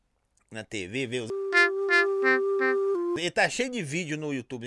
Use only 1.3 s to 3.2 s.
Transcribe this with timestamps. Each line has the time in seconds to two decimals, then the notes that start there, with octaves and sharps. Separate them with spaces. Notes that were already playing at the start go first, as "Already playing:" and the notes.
Already playing: G4
1.54 F4
1.90 F4
2.24 C4
2.60 C4
2.95 F4